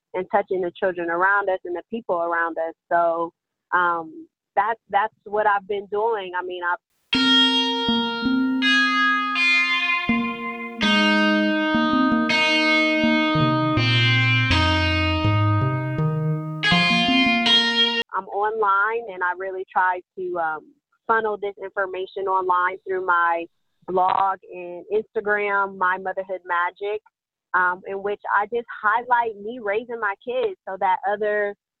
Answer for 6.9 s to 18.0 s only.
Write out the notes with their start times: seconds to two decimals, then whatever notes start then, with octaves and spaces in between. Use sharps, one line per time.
7.14 C4 A#4
7.88 A#3
8.25 C4
8.62 G#4
9.35 F4
10.09 A#3
10.82 G#3 D#4
11.74 A#3
11.93 C4
12.12 A#3
12.30 D#4
13.03 A#3
13.35 D#3
13.40 C3
13.77 A#2 C4
14.50 F2 D#4
15.24 G#2
15.61 C3
15.98 D#3
16.64 G#4
16.71 F3 F4
16.90 A#3
17.08 C4
17.26 A#3
17.46 A#4